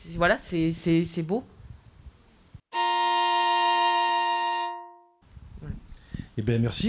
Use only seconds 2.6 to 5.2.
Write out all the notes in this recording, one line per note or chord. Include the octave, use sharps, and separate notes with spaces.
F4 A#5